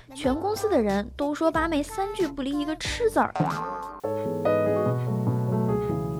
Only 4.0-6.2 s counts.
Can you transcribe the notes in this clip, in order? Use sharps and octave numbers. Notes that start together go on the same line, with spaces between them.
G#2 A4 C#5
E3 G#3 B3
G#2 B4 D#5
E3 G#3 B3 G#4
F#4
B2
F#3 A3
B2
F#3 A3
C#2 G#4
C#3 E3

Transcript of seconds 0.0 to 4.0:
全公司的人都说八妹三句不离一个吃字儿。